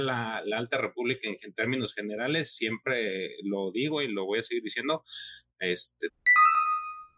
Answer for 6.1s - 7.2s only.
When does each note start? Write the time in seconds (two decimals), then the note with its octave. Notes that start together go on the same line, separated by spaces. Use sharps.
6.26 B6
6.36 D#6
6.45 E6
6.55 D#6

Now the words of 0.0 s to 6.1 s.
la, Alta República en, términos generales, siempre lo digo y lo voy a seguir diciendo. Este,